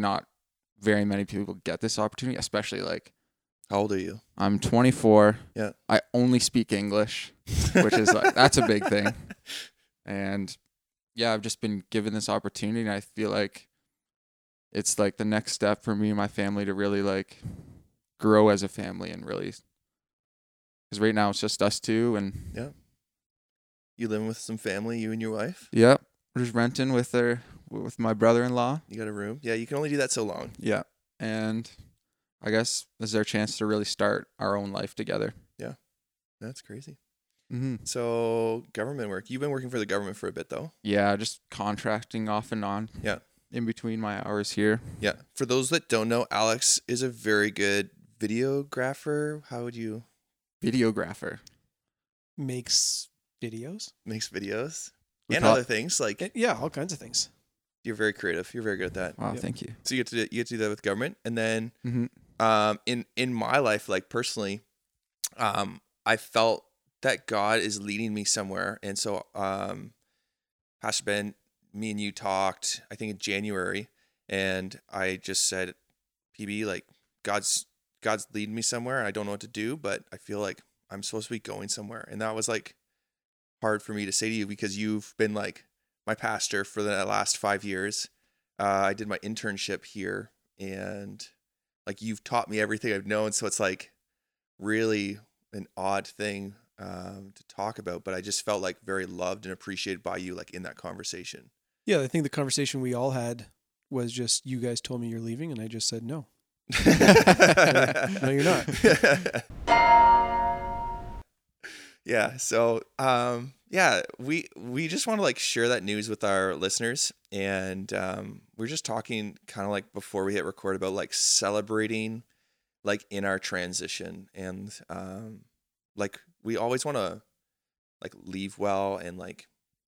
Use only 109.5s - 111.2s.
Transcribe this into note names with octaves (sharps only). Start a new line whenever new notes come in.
F#3 A#3 D5 F5 A#5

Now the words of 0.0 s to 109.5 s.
Not very many people get this opportunity, especially like How old are you? I'm 24. Yeah. I only speak English, which is like that's a big thing. And yeah, I've just been given this opportunity and I feel like it's like the next step for me and my family to really like grow as a family and really cuz right now it's just us two and yeah You living with some family, you and your wife. yeah, we're just renting with their with my brother-in-law. You got a room. Yeah, you can only do that so long. Yeah. And I guess this is our chance to really start our own life together. Yeah that's crazy. Mhm. So, government work. You've been working for the government for a bit, though. Yeah, just contracting off and on. Yeah. In between my hours here. Yeah. For those that don't know, Alex is a very good videographer. How would you Videographer. Makes videos. makes videos We and call- other things? Like Eh, Yeah, all kinds of things. you're very creative. You're very good at that. Wow, Yep. thank you. So you get to do, you get to do that with government, and then hmm um, in in my life, like personally, um, I felt that God is leading me somewhere, and so um, Pastor Ben, me and you talked, I think in January, and I just said, PB, like God's God's leading me somewhere. I don't know what to do, but I feel like I'm supposed to be going somewhere, and that was like hard for me to say to you because you've been like my pastor for the last five years. Uh, I did my internship here, and like you've taught me everything I've known. So it's like really an odd thing um, to talk about, but I just felt like very loved and appreciated by you, like in that conversation. Yeah, I think the conversation we all had was just you guys told me you're leaving, and I just said no. no, you're not.